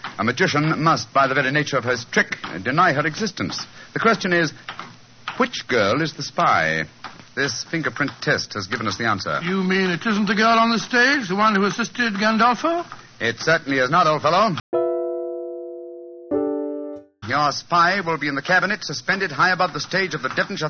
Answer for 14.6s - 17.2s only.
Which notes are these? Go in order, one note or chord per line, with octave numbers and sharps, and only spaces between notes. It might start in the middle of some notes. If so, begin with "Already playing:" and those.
F4 B4 E5
D4 G4 A4